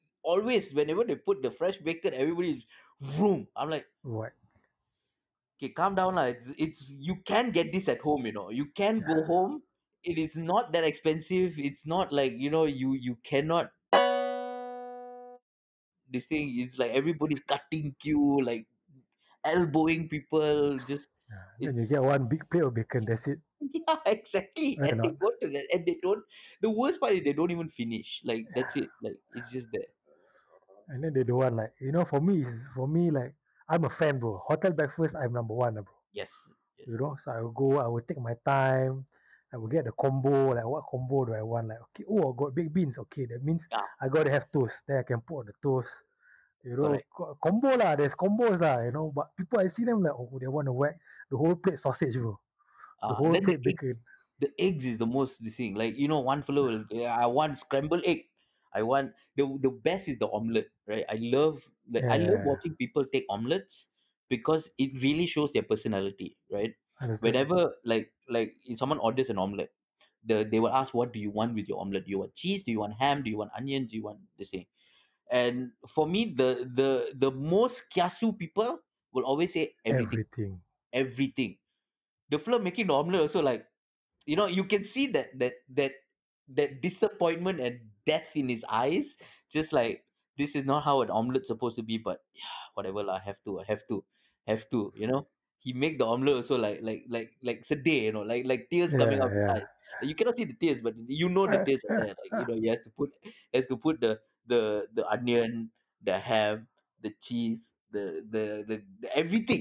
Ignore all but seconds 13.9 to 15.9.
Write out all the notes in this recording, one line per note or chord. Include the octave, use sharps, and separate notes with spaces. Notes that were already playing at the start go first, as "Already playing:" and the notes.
B3 C#5 D#5 G#5 B5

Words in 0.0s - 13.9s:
always whenever they put the fresh bacon, everybody is vroom. I'm like, What? Okay, calm down lah. It's it's you can get this at home. You know, you can go home. It is not that expensive. It's not like you know you you cannot.